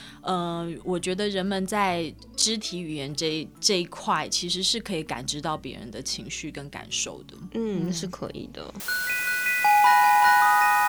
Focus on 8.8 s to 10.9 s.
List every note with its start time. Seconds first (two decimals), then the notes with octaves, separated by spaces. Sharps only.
8.88 F#6
9.07 B6 D#7
9.27 F#6
9.46 B6 D#7
9.64 G#5
9.84 B5 F#6 A#6
10.04 G#5
10.22 B5 F#6 A#6
10.42 D#6
10.61 A#6 D#7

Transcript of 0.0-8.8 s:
呃，我觉得人们在肢体语言这这一块，其实是可以感知到别人的情绪跟感受的。嗯，是可以的。